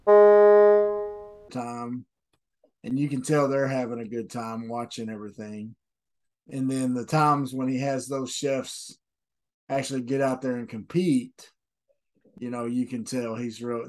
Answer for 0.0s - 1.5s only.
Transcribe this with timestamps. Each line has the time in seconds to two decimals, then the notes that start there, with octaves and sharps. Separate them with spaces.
0.07 G#3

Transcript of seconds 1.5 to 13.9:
time and you can tell they're having a good time watching everything. And then the times when he has those chefs actually get out there and compete, you know, you can tell he's real